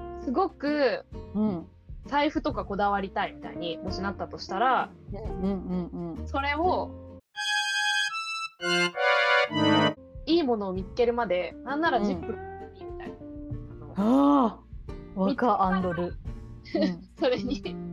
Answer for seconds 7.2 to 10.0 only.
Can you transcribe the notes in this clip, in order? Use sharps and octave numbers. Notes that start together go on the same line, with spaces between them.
G#5 G6 G#6
E6
F3 F4 C5 F5 F6 F#6
B4 C#5 D5 F5 F#5
G#2 D#3 A3 D4 D#4 B5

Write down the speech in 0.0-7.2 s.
すごく、うん、財布とかこだわりたいみたいにもしなったとしたら、うんうんうん、それを